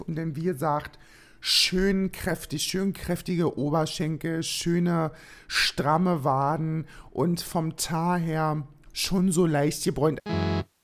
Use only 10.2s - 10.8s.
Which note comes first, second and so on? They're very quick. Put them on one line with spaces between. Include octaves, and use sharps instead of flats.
G#3 E3 F#2